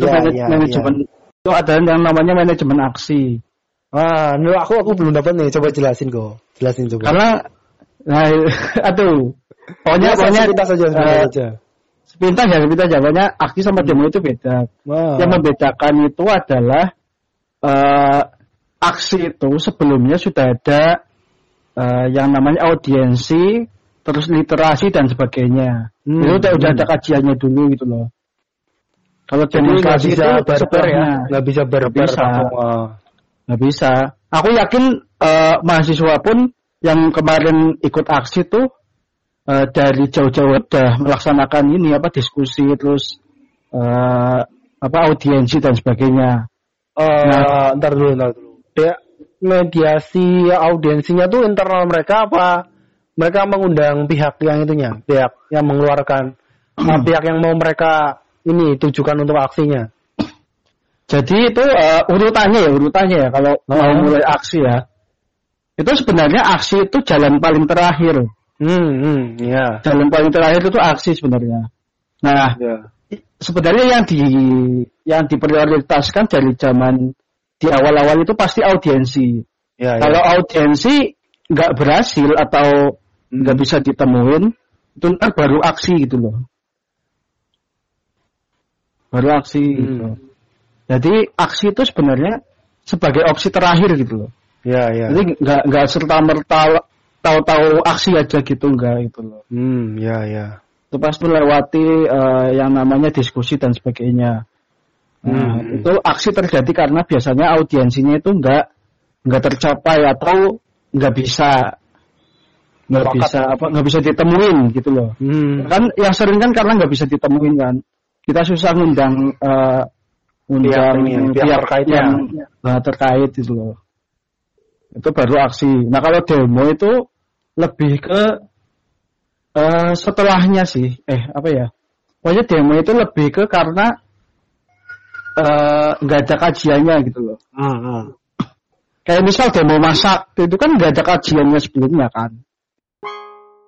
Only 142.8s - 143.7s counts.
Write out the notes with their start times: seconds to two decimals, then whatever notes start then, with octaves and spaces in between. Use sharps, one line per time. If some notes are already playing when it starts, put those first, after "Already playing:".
143.03 G#4 C6 C#6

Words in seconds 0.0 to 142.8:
itu iya, iya, manajemen itu ada yang namanya manajemen aksi. Ah, aku aku belum dapat nih. Coba jelasin kok. Jelasin coba. Karena nah aduh. Pokoknya pokoknya sepintas saja, eh, saja. sepintas ya sepintas ya. Pokoknya aksi sama demo itu beda. Wah. Yang membedakan itu adalah eh, aksi itu sebelumnya sudah ada eh, yang namanya audiensi, terus literasi dan sebagainya. Hmm, Itu udah, udah ada kajiannya dulu gitu loh. Kalau Jadi nggak demonstrasi bisa barbar ya? Nggak bisa barbar. Nggak bisa. nggak bisa. Aku yakin eh, mahasiswa pun yang kemarin ikut aksi tuh eh, dari jauh-jauh udah melaksanakan ini apa diskusi terus eh, apa audiensi dan sebagainya. Eh, Nah. ntar dulu, ntar dulu. Dia mediasi audiensinya tuh internal mereka apa? Mereka mengundang pihak yang itunya, pihak yang mengeluarkan, uh, pihak yang mau mereka ini tujukan untuk aksinya. Jadi itu eh, urutannya ya urutannya ya kalau mau Oh. mulai aksi ya. itu sebenarnya aksi itu jalan paling terakhir. Hmm, hmm, ya. Jalan paling terakhir itu aksi sebenarnya. Nah, Ya. sebenarnya yang di yang diprioritaskan dari zaman di awal-awal itu pasti audiensi. Ya, Kalau ya. audiensi nggak berhasil atau nggak bisa ditemuin, itu ntar baru aksi gitu loh. Baru aksi Hmm. gitu. Jadi aksi itu sebenarnya sebagai opsi terakhir gitu loh. Ya, ya. Jadi nggak nggak serta merta tahu-tahu aksi aja gitu nggak gitu loh. Hmm, ya, ya. Itu pasti lewati eh, yang namanya diskusi dan sebagainya. Nah, Hmm. itu aksi terjadi karena biasanya audiensinya itu nggak nggak tercapai atau nggak bisa nggak bisa apa nggak bisa ditemuin gitu loh. Hmm. Kan yang sering kan karena nggak bisa ditemuin kan. Kita susah ngundang eh, ngundang Pihak pihak terkaitnya. yang eh, terkait gitu loh. Itu baru aksi. Nah kalau demo itu lebih ke eh, setelahnya sih. Eh apa ya? Pokoknya demo itu lebih ke karena eh, nggak ada kajiannya gitu loh. Hmm, hmm. Kayak misal demo masak itu kan nggak ada kajiannya sebelumnya kan.